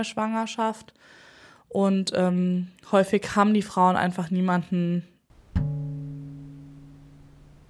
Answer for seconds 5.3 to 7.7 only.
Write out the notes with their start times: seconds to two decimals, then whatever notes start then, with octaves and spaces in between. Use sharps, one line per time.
5.56 D3 C#4